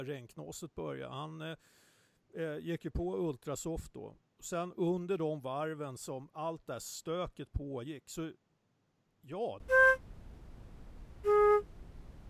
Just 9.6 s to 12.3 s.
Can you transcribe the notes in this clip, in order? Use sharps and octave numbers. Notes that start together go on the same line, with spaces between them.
C5
G#4